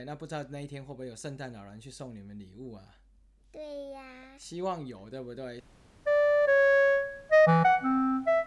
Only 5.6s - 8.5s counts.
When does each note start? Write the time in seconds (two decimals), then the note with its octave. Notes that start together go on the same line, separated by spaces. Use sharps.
6.07 D5
6.48 C#5
7.32 D#5
7.47 E3
7.64 F#5
7.82 C4
8.27 E5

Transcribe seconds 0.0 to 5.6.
那不知道那一天会不会有圣诞老人去送你们礼物啊？对呀。希望有，对不对？